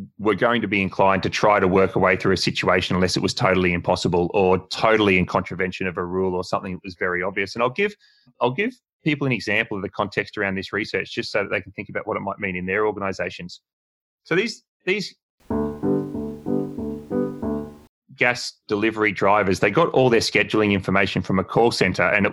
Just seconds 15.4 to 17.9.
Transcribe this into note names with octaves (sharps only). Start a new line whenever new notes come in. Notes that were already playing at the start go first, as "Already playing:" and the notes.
D2
D3 G3 B3
D2
D3 G3 B3
D2
D3 G3 B3
D2